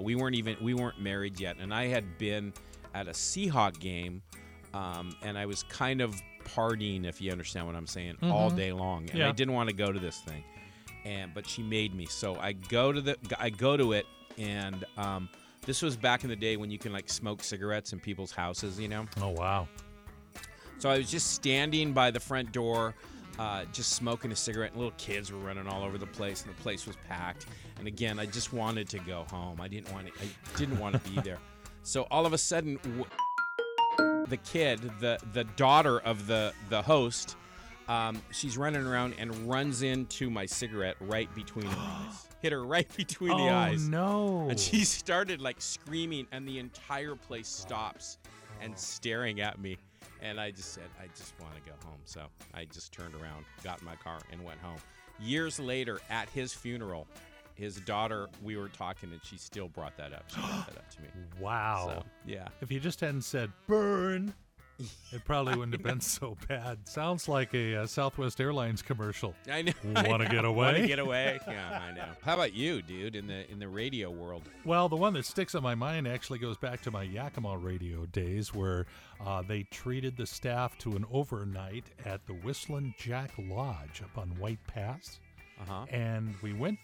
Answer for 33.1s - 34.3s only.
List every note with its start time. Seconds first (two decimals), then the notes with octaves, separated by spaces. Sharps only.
33.19 B5
33.38 F6
33.59 A#4
33.78 A#5
33.98 D#4 F6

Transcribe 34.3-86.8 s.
the kid, the the daughter of the the host, um, she's running around and runs into my cigarette right between her eyes. Hit her right between oh, the eyes. no. And she started like screaming, and the entire place stops and staring at me. And I just said, I just want to go home. So I just turned around, got in my car, and went home. Years later, at his funeral, his daughter, we were talking, and she still brought that up. She brought that up to me. Wow. So, yeah. If you just hadn't said burn, it probably wouldn't have been so bad. Sounds like a uh, Southwest Airlines commercial. I know. Wanna get away? Want to get away? Yeah, I know. How about you, dude? In the in the radio world, Well, the one that sticks in my mind actually goes back to my Yakima radio days where uh, they treated the staff to an overnight at the Whistling Jack Lodge up on White Pass. uh huh. And we went